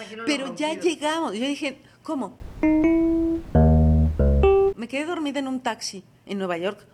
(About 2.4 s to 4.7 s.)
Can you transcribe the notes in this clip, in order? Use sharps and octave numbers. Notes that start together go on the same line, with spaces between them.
D#4
E4
D#2
C#2
G4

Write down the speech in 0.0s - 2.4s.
No, Pero ya llegamos. Yo dije, ¿cómo?